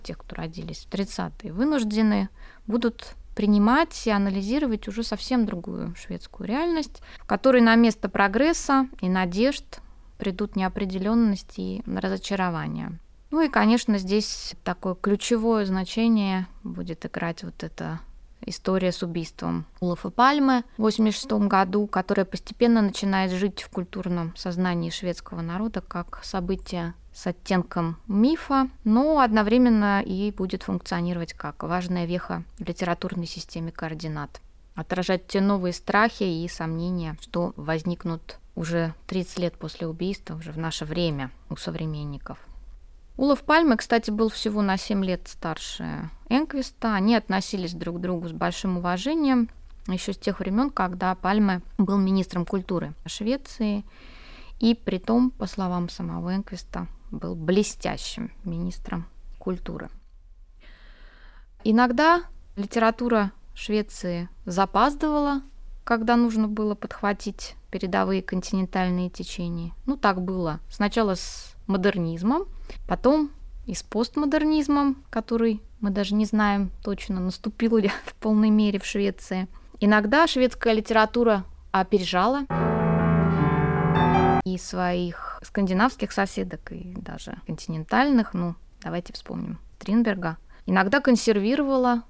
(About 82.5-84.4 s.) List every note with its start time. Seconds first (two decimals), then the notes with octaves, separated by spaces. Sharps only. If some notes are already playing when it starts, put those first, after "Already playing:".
Already playing: E2 F#3
82.61 A3
82.80 E2
82.99 E2
83.18 G3
83.38 D3
83.56 D3
83.76 E2
83.95 E1 A5
84.14 F#3 G5